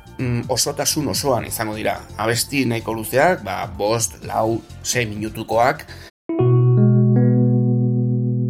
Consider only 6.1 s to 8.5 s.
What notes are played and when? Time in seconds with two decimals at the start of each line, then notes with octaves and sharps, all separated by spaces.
6.29 E4
6.39 B2 F#4
6.77 G#3
7.16 B3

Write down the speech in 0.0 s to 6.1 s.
mm, osotasun osoan izango dira. Abesti nahiko luzeak, ba, bost, lau, sei minutukoak